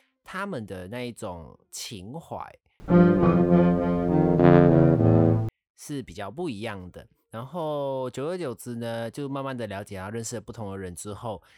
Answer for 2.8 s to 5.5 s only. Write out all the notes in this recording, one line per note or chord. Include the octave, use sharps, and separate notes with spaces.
G2 F3
F2 F3
F3
F3
D#3
F2 D3
E2 C#3
E2 A2